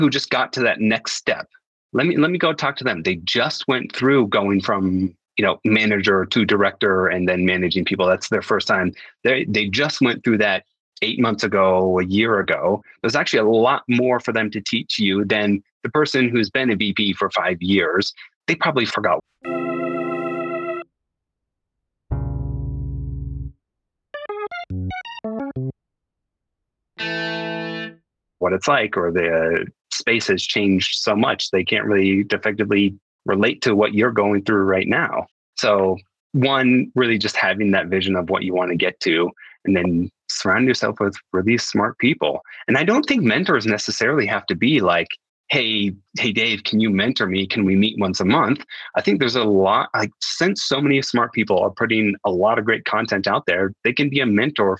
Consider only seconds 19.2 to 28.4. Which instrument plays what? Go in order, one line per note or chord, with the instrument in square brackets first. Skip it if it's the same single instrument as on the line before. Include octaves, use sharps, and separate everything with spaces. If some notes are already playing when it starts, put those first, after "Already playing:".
[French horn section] C#3 E3 C4 [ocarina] F4 [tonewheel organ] E5
[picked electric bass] B1 E2 A#2 C#3
[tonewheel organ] D5
G#4
F5
F#2
F#5
A#5
A3
C#4
C3
[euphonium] E3 [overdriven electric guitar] A3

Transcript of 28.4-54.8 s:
what it's like, or the space has changed so much they can't really effectively relate to what you're going through right now. So, one, really just having that vision of what you want to get to, and then surround yourself with really smart people. And I don't think mentors necessarily have to be like, hey, hey, Dave, can you mentor me? Can we meet once a month? I think there's a lot, like, since so many smart people are putting a lot of great content out there, they can be a mentor